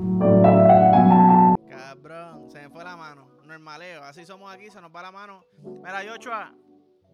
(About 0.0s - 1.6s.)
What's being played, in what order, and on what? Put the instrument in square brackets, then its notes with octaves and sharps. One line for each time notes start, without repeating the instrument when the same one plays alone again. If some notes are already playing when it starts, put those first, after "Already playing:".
Already playing: [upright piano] A2 F#3
A2 D5
F#3
E5
F#5
B2 F#3 G#5
A5
A5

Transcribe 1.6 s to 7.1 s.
Cabrón, se me fue la mano. Normaleo, así somos aquí, se nos va la mano. Mira, Yochoa